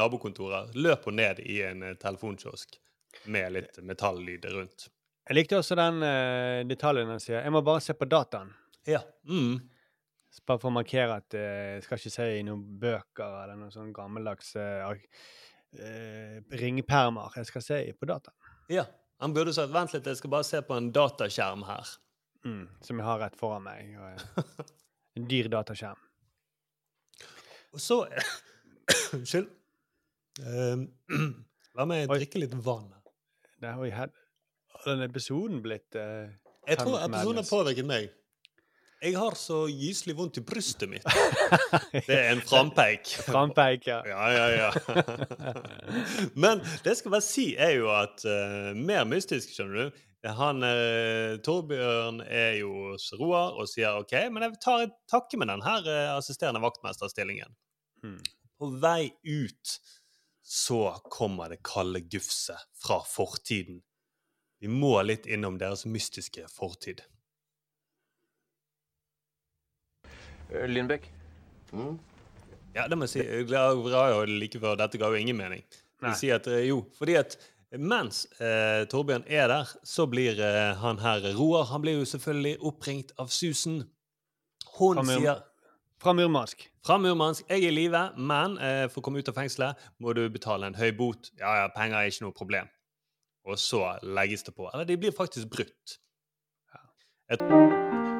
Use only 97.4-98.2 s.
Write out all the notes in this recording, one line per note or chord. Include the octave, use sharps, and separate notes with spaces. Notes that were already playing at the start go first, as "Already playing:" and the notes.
Already playing: F3 D4
D#3 D#4 G4
G4
A#3